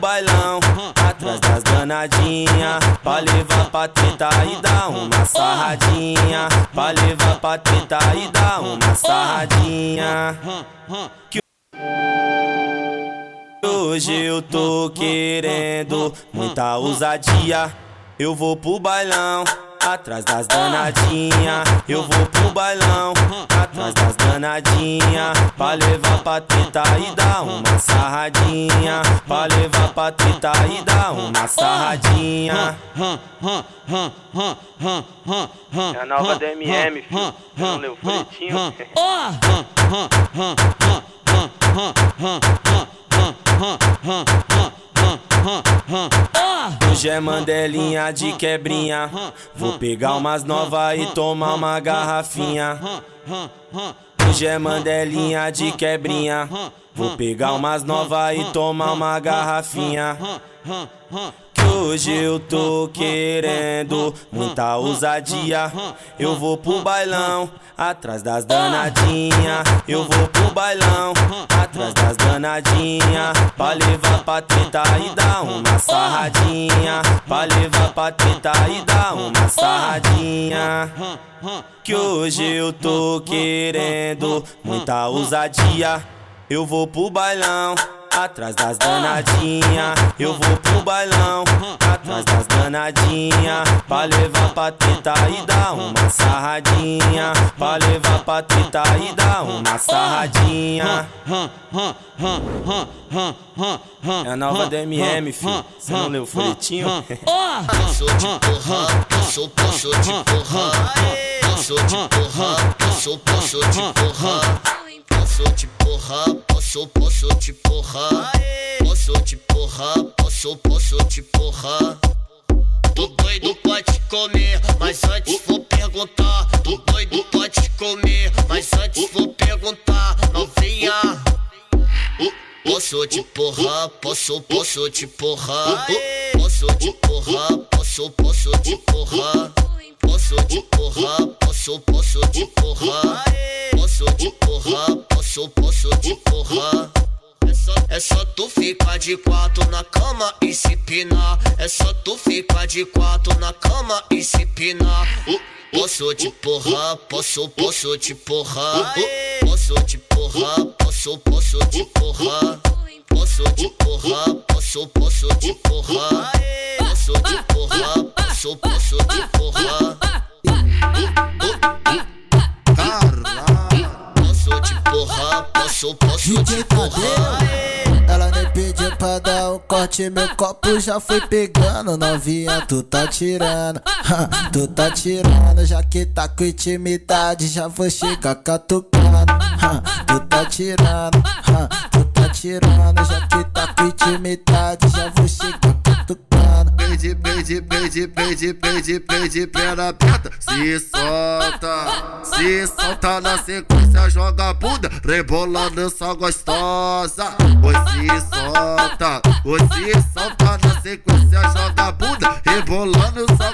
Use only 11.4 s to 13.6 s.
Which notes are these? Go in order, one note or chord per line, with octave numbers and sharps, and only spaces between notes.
D3 G5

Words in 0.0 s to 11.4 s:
bailão, atrás das danadinha. Pra levar pra teta e dar uma sarradinha. Pra levar pra teta e dar uma sarradinha. Que